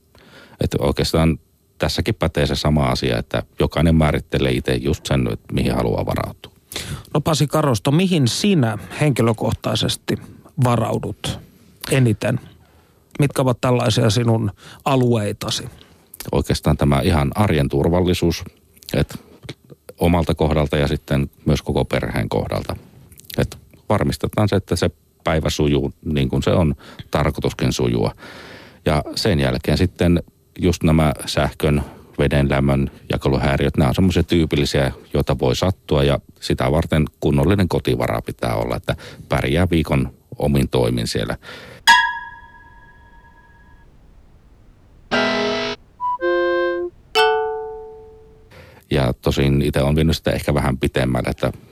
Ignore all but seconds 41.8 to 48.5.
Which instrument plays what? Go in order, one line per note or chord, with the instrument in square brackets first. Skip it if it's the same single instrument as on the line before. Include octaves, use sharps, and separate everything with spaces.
[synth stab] A#5 B5 G#6
[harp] B2 G5 F6 [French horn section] G#3 [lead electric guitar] G#4 A#4 [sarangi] E5
[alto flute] B5
[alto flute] F4 [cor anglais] C5
[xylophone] A4 F#5 A5 D6 F#6 G7